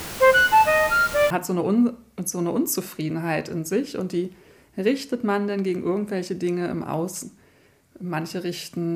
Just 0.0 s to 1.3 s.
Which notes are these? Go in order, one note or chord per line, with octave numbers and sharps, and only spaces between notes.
C5
F#6
A5
D#5
F6
D5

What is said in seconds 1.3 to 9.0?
hat so eine, Un so eine Unzufriedenheit in sich und die richtet man dann gegen irgendwelche Dinge im Außen. Manche richten